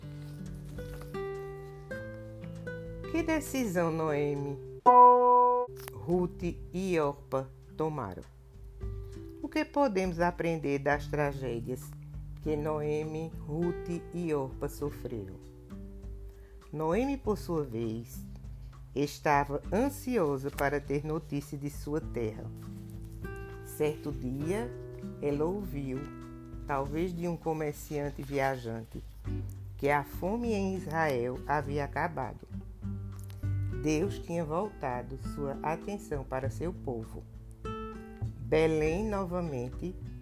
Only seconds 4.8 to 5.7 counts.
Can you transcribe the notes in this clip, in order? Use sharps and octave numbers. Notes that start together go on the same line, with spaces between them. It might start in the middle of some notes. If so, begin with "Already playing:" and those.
B3 B4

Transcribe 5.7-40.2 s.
Ruth e Orpa tomaram? O que podemos aprender das tragédias que Noemi, Ruth e Orpa sofreram. Noemi, por sua vez, estava ansiosa para ter notícia de sua terra. Certo dia, ela ouviu, talvez de um comerciante viajante, que a fome em Israel havia acabado. Deus tinha voltado sua atenção para seu povo. Belém novamente